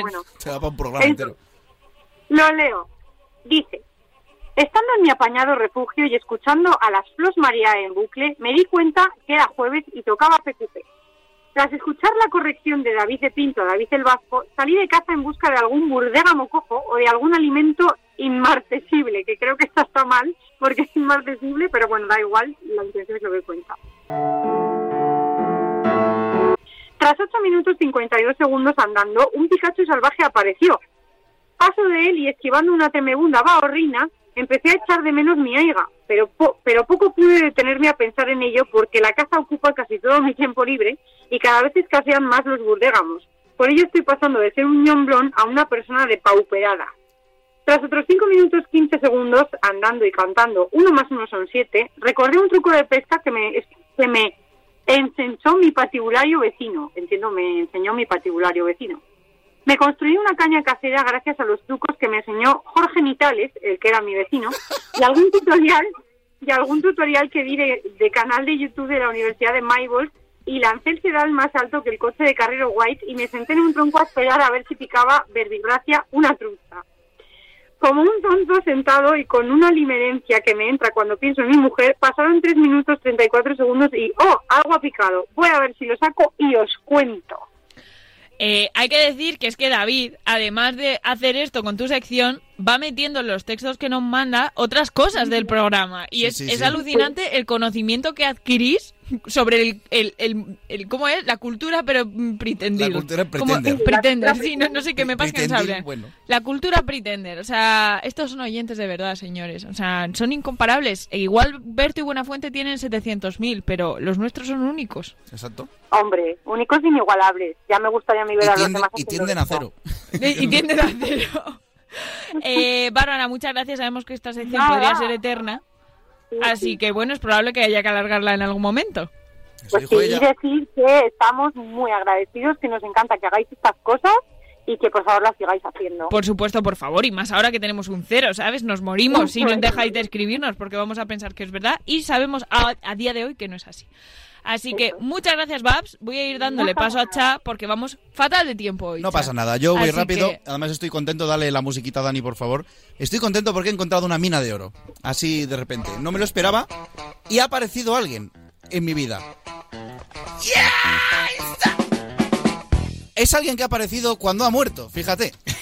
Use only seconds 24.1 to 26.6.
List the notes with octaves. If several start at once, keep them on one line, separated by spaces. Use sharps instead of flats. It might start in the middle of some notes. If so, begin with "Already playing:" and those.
Already playing: D3 E5
F3 A3
D3
F3 A3
A2 E5
F#3 A3